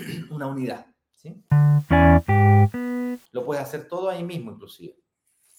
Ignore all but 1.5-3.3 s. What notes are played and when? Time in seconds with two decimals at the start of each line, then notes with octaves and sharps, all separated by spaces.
1.51 D3
1.91 E2 C#4 E4 D5 G#5
2.28 G#2 G4
2.74 B3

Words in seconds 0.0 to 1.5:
una unidad, ¿sí?